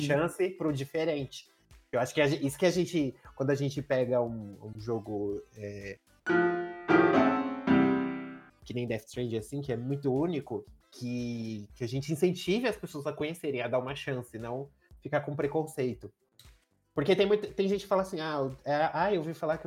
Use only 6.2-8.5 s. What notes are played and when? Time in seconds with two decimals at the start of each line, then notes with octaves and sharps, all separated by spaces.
6.26 F3 F#6
6.88 A2 D#3 F3 G4
7.13 C4 C#4 E5 F#5 A5
7.67 E2 C3 G3